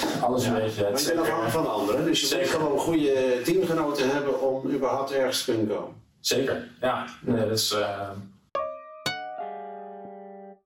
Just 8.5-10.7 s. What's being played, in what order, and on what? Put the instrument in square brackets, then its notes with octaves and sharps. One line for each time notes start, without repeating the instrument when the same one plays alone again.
[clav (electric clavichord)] C#5 [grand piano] D#5 D6
[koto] F#5
[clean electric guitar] G3 G#4 F5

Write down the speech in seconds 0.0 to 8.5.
Alles ja. een beetje. Maar je bent afhankelijk van anderen, dus je Zeker. moet gewoon goede teamgenoten hebben om überhaupt ergens te kunnen komen. Zeker, ja. Nee, dus, uh,